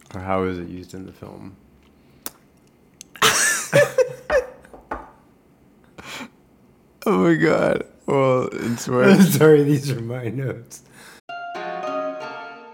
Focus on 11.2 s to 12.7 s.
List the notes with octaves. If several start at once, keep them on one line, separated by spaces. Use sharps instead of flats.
F5
F3 F#3 G#3 F4 F#4
C#4 D#5
A#3 A4 A#4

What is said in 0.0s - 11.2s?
or how is it used in the film? Oh my god. Well, it's where Sorry, these are my notes.